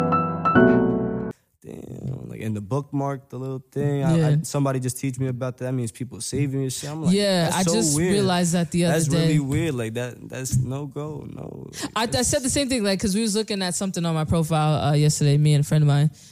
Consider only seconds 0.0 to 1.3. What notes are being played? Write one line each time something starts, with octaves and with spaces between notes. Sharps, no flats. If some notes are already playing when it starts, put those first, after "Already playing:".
Already playing: F#2 E3 B3 E6
E6
E6
C2 B2 F#3 A3 F#6